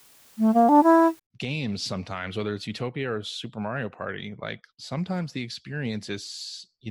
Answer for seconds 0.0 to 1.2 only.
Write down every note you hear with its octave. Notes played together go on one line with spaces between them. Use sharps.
A3
A#3
D4
E4